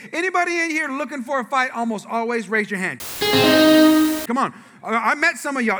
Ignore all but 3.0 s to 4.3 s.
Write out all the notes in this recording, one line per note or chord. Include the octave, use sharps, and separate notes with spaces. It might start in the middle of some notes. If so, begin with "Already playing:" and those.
G#4
C4
D#4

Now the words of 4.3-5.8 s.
Come on. I met some of y'all.